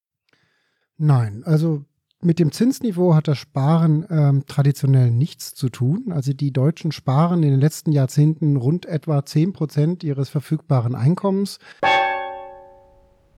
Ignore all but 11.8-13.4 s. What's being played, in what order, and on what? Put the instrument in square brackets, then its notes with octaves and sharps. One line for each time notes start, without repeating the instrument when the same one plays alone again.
[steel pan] C#5 G5 A5